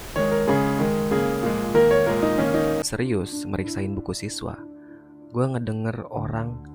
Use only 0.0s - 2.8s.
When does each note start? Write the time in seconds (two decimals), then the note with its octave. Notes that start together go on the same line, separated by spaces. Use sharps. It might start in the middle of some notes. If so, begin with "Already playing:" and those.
0.16 D#3 G#3 C#5
0.31 A#4
0.47 C#3 G#3 G#4
0.79 D#3 G#3
1.11 C#3 A#3 G#4
1.43 A#2 F3 G#3
1.74 D#3 A#3 A#4
1.91 C#5
2.06 A#2 G#3 A#4
2.22 D#4
2.38 D#3 A#3 C#4
2.54 D#4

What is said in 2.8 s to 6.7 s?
serius meriksain buku siswa, gue ngedenger orang